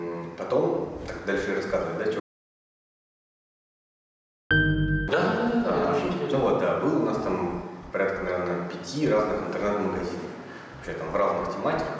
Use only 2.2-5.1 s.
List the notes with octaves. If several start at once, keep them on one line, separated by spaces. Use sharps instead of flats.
G1 D#3 G6